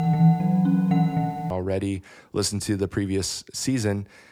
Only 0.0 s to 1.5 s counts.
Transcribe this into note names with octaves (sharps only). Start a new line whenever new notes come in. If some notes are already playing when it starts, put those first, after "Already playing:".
Already playing: E3 F#5
E3
F#3
C#4
E3 F#5
E3